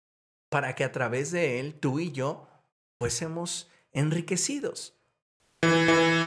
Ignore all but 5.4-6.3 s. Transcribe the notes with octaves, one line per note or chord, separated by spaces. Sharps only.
E3
E3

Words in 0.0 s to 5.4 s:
para que a través de Él, tú y yo, hemos enriquecidos,